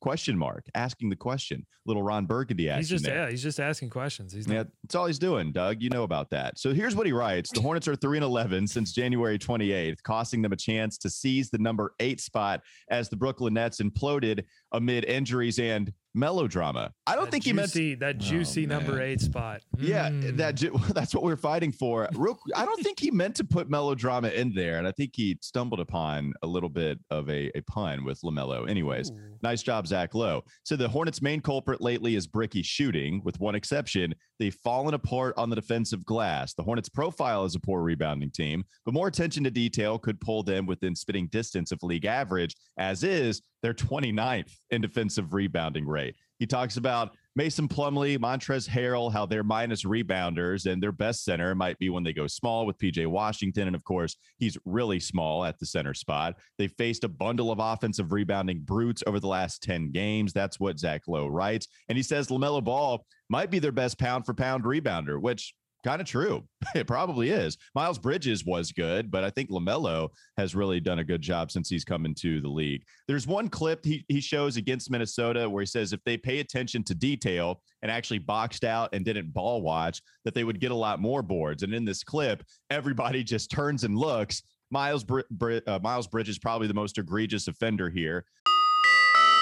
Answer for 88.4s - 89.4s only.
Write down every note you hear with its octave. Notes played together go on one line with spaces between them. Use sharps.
D#6
B6
E6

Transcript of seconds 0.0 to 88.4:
Question mark. Asking the question. Little ron burgundy he's just there. yeah he's just asking questions. He's not- yeah that's all he's doing doug. You know about that. So here's what he writes. The hornets are 3 and 11 since january 28th costing them a chance to seize the number eight spot as the brooklyn nets imploded amid injuries and melodrama. I don't that think juicy, he meant that juicy oh, number eight spot. Yeah, mm. that that's what we're fighting for. Real, I don't think he meant to put melodrama in there, and I think he stumbled upon a little bit of a, a pun with Lamelo. Anyways, Ooh. nice job, Zach Lowe. So the Hornets' main culprit lately is Bricky shooting, with one exception. They've fallen apart on the defensive glass. The Hornets' profile is a poor rebounding team, but more attention to detail could pull them within spitting distance of league average. As is, they're 29th in defensive rebounding rate. He talks about Mason Plumlee, Montrezl Harrell, how they're minus rebounders and their best center might be when they go small with PJ Washington. And of course, he's really small at the center spot. They faced a bundle of offensive rebounding brutes over the last 10 games. That's what Zach Lowe writes. And he says LaMelo Ball might be their best pound for pound rebounder, which kind of true. It probably is. Miles Bridges was good, but I think LaMelo has really done a good job since he's come into the league. There's one clip he, he shows against Minnesota where he says if they pay attention to detail and actually boxed out and didn't ball watch, that they would get a lot more boards. And in this clip, everybody just turns and looks. Miles Br- Br- uh, Miles Bridges probably the most egregious offender here